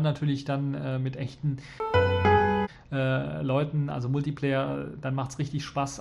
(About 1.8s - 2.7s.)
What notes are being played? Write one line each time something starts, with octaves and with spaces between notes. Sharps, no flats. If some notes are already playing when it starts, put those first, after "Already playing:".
Already playing: A4
F#2 B4
G3 G#4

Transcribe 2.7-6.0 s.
äh, Leuten, also Multiplayer, dann macht es richtig Spaß.